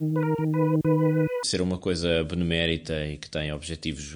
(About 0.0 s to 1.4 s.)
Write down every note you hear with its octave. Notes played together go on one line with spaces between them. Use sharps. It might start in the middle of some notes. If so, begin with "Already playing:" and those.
Already playing: D#3
B4
A#4
D#3
B4
D#3 B4